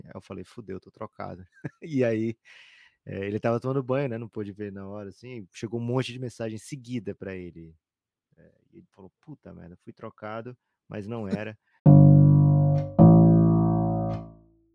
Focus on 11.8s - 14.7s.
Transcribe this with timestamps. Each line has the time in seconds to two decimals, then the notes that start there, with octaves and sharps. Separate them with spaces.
11.86 G1
12.99 A1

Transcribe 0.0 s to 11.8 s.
Aí eu falei, fudeu, tô trocado. e aí é, ele estava tomando banho, né? Não pôde ver na hora, assim. Chegou um monte de mensagem seguida para ele. É, e ele falou, puta merda, fui trocado, mas não era.